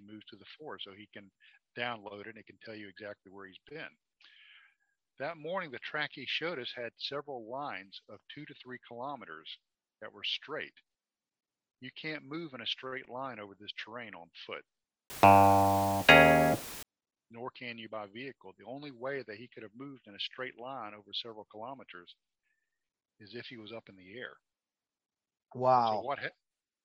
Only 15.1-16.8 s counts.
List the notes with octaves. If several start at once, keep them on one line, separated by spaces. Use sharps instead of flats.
G2
D#2 C#4 G#4 A#5